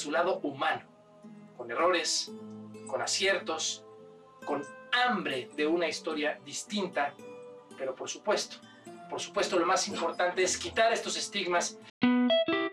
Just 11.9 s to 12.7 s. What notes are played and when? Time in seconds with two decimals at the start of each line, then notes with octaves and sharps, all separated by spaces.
12.03 B3
12.30 E5
12.48 E4 G4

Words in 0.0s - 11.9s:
su lado humano, con errores, con aciertos, con hambre de una historia distinta, pero por supuesto, por supuesto lo más importante es quitar estos estigmas,